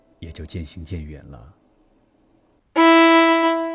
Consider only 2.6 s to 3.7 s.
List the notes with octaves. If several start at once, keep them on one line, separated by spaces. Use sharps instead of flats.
E4